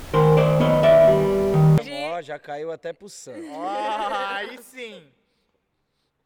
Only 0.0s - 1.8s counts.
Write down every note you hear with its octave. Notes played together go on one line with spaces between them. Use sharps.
D#3 A#4 C5
C5 D5
B3 C#5 D#5
D5 E5
G3
D#3